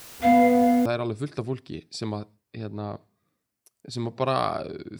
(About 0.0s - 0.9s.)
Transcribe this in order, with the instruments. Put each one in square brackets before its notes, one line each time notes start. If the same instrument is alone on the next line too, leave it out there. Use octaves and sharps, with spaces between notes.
[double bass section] B3 [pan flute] F5